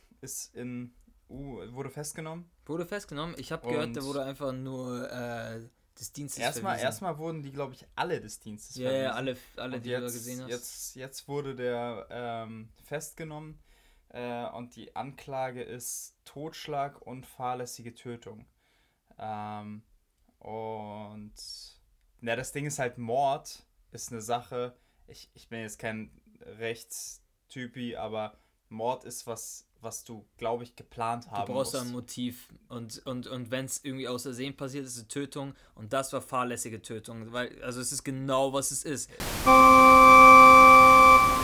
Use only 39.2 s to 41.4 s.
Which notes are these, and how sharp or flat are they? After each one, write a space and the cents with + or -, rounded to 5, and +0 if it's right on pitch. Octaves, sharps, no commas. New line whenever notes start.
C4 +0 D6 -15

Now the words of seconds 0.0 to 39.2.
ist in, uh, wurde festgenommen. Wurde festgenommen. Ich habe gehört, der wurde einfach nur äh, des Dienstes Erstmal, verwiesen. erstmal wurden die, glaube ich, alle des Dienstes Ja, ja, verwiesen. alle, alle Und die du jetzt, gesehen hast. Jetzt, jetzt wurde der ähm, festgenommen äh, und die Anklage ist Totschlag und fahrlässige Tötung. Ähm, und ja, das Ding ist halt Mord, ist eine Sache. Ich, ich bin jetzt kein Rechtstypi, aber Mord ist was, was du, glaube ich, geplant haben Du brauchst musst. ein Motiv. Und, und, und wenn es irgendwie aus Versehen passiert, ist es eine Tötung. Und das war fahrlässige Tötung. Weil, also es ist genau, was es ist.